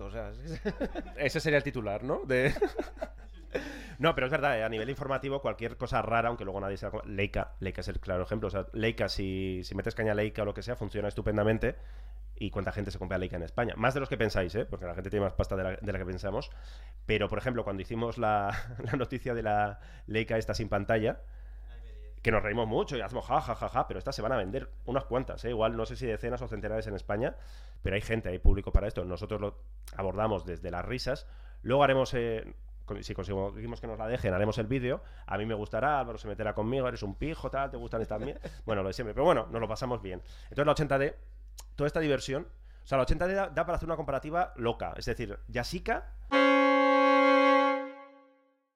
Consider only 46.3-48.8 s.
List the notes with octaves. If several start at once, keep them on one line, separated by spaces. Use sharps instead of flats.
C#4 C5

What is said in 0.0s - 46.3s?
O sea, es- Ese sería el titular, ¿no? De... no, pero es verdad, eh, a nivel informativo, cualquier cosa rara, aunque luego nadie se la... co- Leica, Leica es el claro ejemplo. O sea, Leica, si, si metes caña Leica o lo que sea, funciona estupendamente. ¿Y cuánta gente se compra Leica en España? Más de los que pensáis, ¿eh? Porque la gente tiene más pasta de la, que pensamos. Pero, por ejemplo, cuando hicimos la, la noticia de la Leica esta sin pantalla, que nos reímos mucho y hacemos ja, ja, ja, ja, pero estas se van a vender unas cuantas, ¿eh? igual no sé si decenas o centenares en España, pero hay gente, hay público para esto. Nosotros lo abordamos desde las risas. Luego haremos, eh, si conseguimos que nos la dejen, haremos el vídeo. A mí me gustará, Álvaro se meterá conmigo, eres un pijo, tal, te gustan estas mie- Bueno, lo de siempre, pero bueno, nos lo pasamos bien. Entonces la 80D, toda esta diversión, o sea, la 80D da, da para hacer una comparativa loca, es decir, Yasica